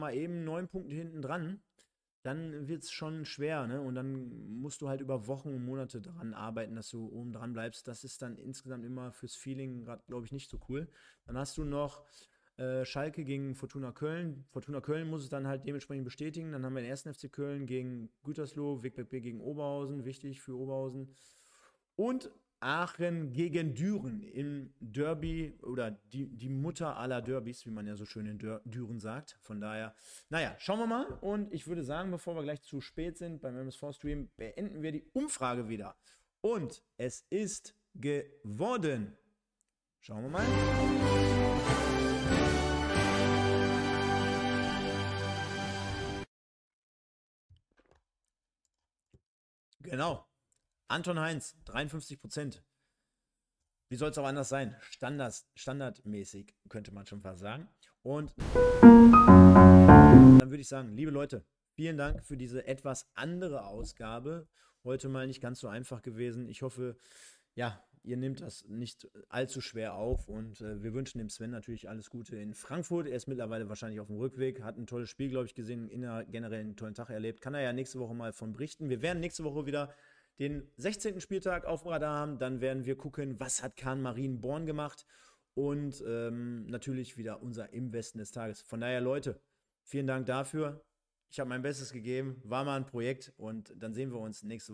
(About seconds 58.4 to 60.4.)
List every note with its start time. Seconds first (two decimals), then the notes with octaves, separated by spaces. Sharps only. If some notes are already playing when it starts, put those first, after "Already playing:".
58.55 B4
58.83 A#3
59.13 D#6
59.28 F#2
59.56 F#2
59.88 D2
60.12 C3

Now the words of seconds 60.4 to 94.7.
dann würde ich sagen, liebe Leute, vielen Dank für diese etwas andere Ausgabe. Heute mal nicht ganz so einfach gewesen. Ich hoffe, ja, ihr nehmt das nicht allzu schwer auf und äh, wir wünschen dem Sven natürlich alles Gute in Frankfurt. Er ist mittlerweile wahrscheinlich auf dem Rückweg, hat ein tolles Spiel, glaube ich, gesehen, generell einen tollen Tag erlebt. Kann er ja nächste Woche mal von berichten. Wir werden nächste Woche wieder den 16. Spieltag auf Radar haben. Dann werden wir gucken, was hat Kahn Marienborn gemacht. Und ähm, natürlich wieder unser Im Westen des Tages. Von daher, Leute, vielen Dank dafür. Ich habe mein Bestes gegeben, war mal ein Projekt und dann sehen wir uns nächste